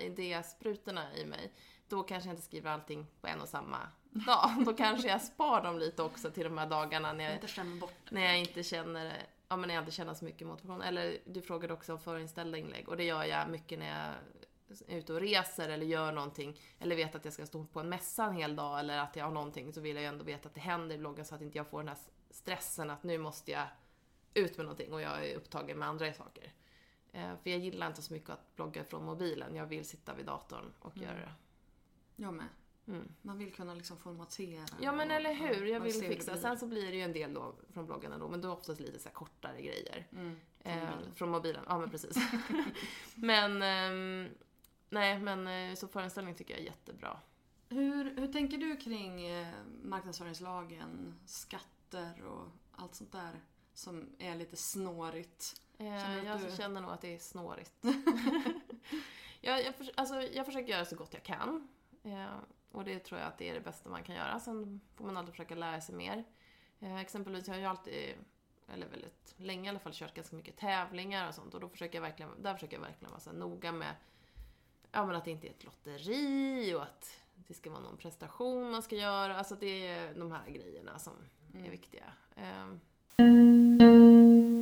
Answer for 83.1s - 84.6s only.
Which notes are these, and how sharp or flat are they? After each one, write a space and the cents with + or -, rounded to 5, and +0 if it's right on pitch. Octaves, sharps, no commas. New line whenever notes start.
A#3 +35
A#3 +0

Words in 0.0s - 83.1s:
idésprutorna i mig, då kanske jag inte skriver allting på en och samma dag. Då kanske jag spar dem lite också till de här dagarna när jag, det. när jag inte känner, ja men när jag inte känner så mycket motivation. Eller du frågade också om förinställda inlägg och det gör jag mycket när jag är ute och reser eller gör någonting. Eller vet att jag ska stå på en mässa en hel dag eller att jag har någonting så vill jag ju ändå veta att det händer i bloggen så att inte jag får den här stressen att nu måste jag ut med någonting och jag är upptagen med andra saker. Eh, För jag gillar inte så mycket att blogga från mobilen. Jag vill sitta vid datorn och göra det. Jag med. Man vill kunna liksom formatera. Mm. Ja men eller hur, jag vill fixa. Sen så blir det ju en del då från bloggen ändå, men då oftast lite så kortare grejer. Mm, eh, från mobilen, ja men precis. men, ehm, nej men eh, så föreställning tycker jag är jättebra. Hur, hur tänker du kring eh, marknadsföringslagen, skatter och allt sånt där som är lite snårigt? Känner Eh, att jag du- känner nog att det är snårigt. jag, jag, förs- alltså, jag försöker göra så gott jag kan. Eh, och det tror jag att det är det bästa man kan göra. Sen får man alltid försöka lära sig mer. Eh, exempelvis, jag har ju alltid, eller väldigt länge i alla fall, kört ganska mycket tävlingar och sånt. Och då försöker jag verkligen, där försöker jag verkligen vara så noga med ja, men att det inte är ett lotteri och att det ska vara någon prestation man ska göra. Alltså det är de här grejerna som är viktiga.